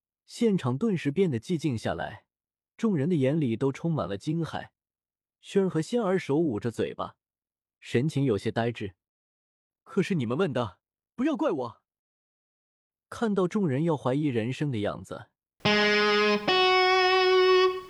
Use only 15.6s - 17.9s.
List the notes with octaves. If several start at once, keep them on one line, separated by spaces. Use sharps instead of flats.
G#3
F#4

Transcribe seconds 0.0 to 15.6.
现场顿时变得寂静下来，众人的眼里都充满了惊骇。轩儿和仙儿手捂着嘴巴，神情有些呆滞。可是你们问的，不要怪我。看到众人要怀疑人生的样子，